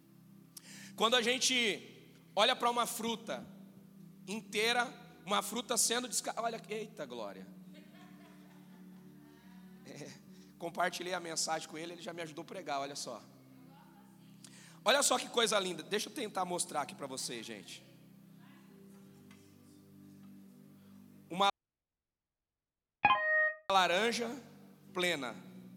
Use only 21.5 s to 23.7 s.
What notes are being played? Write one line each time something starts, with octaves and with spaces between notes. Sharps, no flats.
G#5
C6
D#5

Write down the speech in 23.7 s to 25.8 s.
laranja plena,